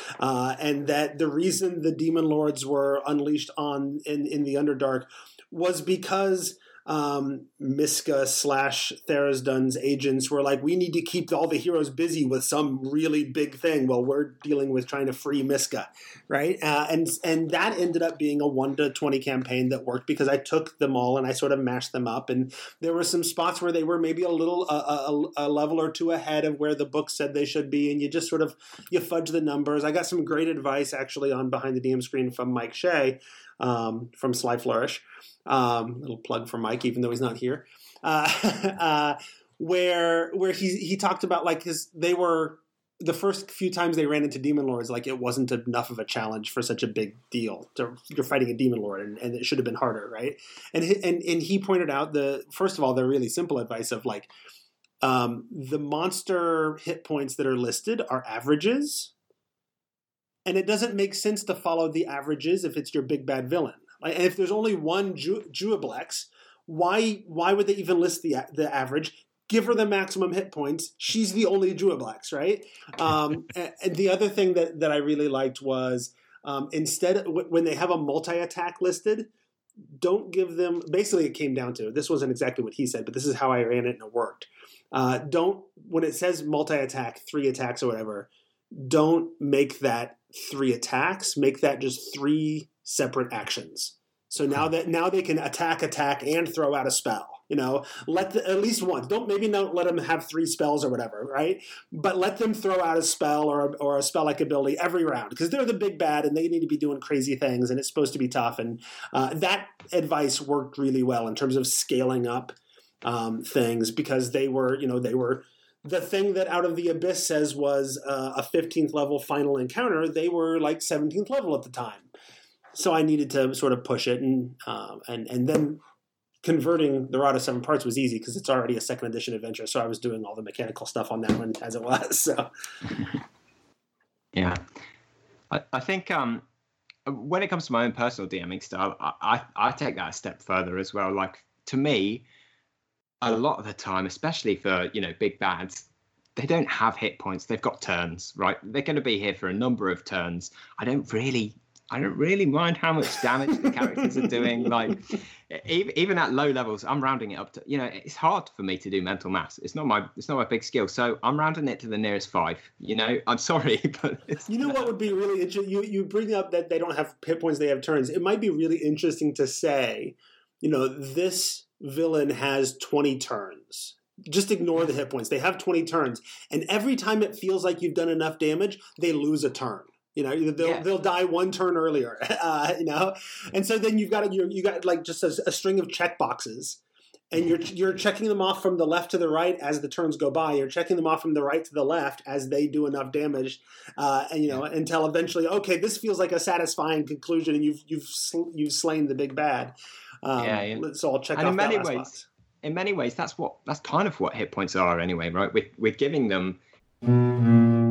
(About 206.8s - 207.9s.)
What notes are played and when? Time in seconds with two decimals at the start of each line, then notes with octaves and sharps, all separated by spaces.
207.04 B2
207.41 A#2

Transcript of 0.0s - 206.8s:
uh, and that the reason the demon lords were unleashed on in in the Underdark was because um, Miska slash Tharizdun's agents were like, we need to keep all the heroes busy with some really big thing while we're dealing with trying to free Miska, right? Uh, and and that ended up being a one to twenty campaign that worked because I took them all and I sort of mashed them up, and there were some spots where they were maybe a little a, a, a level or two ahead of where the book said they should be, and you just sort of you fudge the numbers. I got some great advice actually on behind the DM screen from Mike Shea um, from Sly Flourish um, little plug for Mike, even though he's not here. Uh, uh, where where he he talked about like his they were the first few times they ran into demon lords, like it wasn't enough of a challenge for such a big deal. To, you're fighting a demon lord, and, and, it should have been harder, right? And and and he pointed out the first of all, the really simple advice of like um, the monster hit points that are listed are averages, and it doesn't make sense to follow the averages if it's your big bad villain. Like, and if there's only one Ju- Juiblex, why why would they even list the the average? Give her the maximum hit points. She's the only Juiblex, right? Um, and, and, the other thing that that I really liked was um, instead w- when they have a multi attack listed, don't give them. Basically, it came down to this wasn't exactly what he said, but this is how I ran it and it worked. Uh, don't when it says multi attack, three attacks or whatever. Don't make that three attacks, make that just three separate actions. So now that now they can attack, attack, and throw out a spell. You know, let the, at least one. Don't maybe not let them have three spells or whatever, right? But let them throw out a spell or a, or a spell like ability every round because they're the big bad and they need to be doing crazy things and it's supposed to be tough. And uh, that advice worked really well in terms of scaling up um, things because they were, you know, they were the thing that out of the abyss says was uh, a 15th level final encounter. They were like 17th level at the time so I needed to sort of push it, and um, and and then converting the Rod of Seven Parts was easy because it's already a second edition adventure. So I was doing all the mechanical stuff on that one as it was. So yeah, I, I think um, when it comes to my own personal DMing style, I, I I take that a step further as well. Like to me, a lot of the time, especially for you know big bads, they don't have hit points. They've got turns, right? They're going to be here for a number of turns. I don't really I don't really mind how much damage the characters are doing. Like, even at low levels, I'm rounding it up to. You know, it's hard for me to do mental maths. It's not my. It's not my big skill. So I'm rounding it to the nearest five. You know, I'm sorry, but you know what would be really interesting. You you bring up that they don't have hit points; they have turns. It might be really interesting to say, you know, this villain has 20 turns just ignore the hit points. They have 20 turns. And every time it feels like you've done enough damage, they lose a turn. You know, they'll yeah. they'll die one turn earlier. Uh, you know, and so then you've got you you got like just a, a string of check boxes, and you're you're checking them off from the left to the right as the turns go by. You're checking them off from the right to the left as they do enough damage, uh, and you know until eventually, okay, this feels like a satisfying conclusion, and you've you've sl- you've slain the big bad. Um, yeah, yeah. So I'll check. And in many ways, box. in many ways, that's what that's kind of what hit points are anyway, right? We're we're giving them